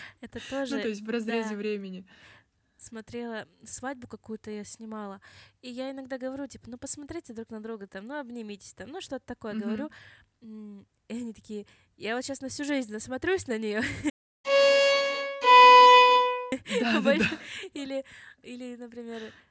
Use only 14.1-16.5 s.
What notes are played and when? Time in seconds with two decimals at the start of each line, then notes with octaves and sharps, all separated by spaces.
14.48 C#5
15.45 B4